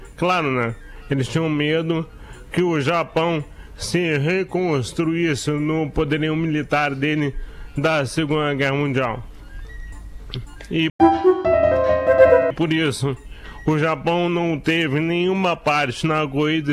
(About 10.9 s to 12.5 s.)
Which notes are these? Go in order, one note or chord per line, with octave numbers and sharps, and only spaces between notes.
E4 G5
F#4
E5
D#5
D#5
C5
D#5
C5 E5
C5 E5
D#5
B4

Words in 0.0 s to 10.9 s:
Claro, né? Eles tinham medo que o Japão se reconstruísse no poderio militar dele da Segunda Guerra Mundial. E